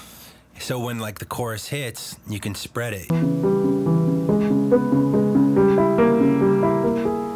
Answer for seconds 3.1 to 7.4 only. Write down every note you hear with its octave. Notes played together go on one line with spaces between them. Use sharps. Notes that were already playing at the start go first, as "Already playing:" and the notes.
Already playing: E3 B3
C#3
G3
C#3
E3
C#3
G#3
C#3
B3
C#3
G#3
C#3
G3
E4
A#3
C#3
G3
E4
A#3
G#4